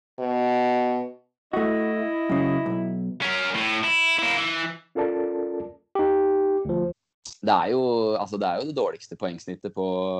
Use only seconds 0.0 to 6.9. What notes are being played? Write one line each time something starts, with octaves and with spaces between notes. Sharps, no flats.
B2
A3 E4 F#4 D#5
F#2 C#3
B1
C#4 A#4
A2
E4
A#3 E4
E3
C#4 F4 A4 A#4 D5 A5
D#4 G4
D2 F3